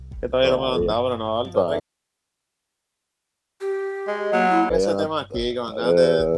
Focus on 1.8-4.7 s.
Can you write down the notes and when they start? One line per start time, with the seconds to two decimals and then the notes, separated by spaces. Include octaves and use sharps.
3.61 G4
4.08 G#3
4.33 F#3 A#3
4.50 E4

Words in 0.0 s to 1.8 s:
Que todavía no me lo han dado, pero no, no Todavía.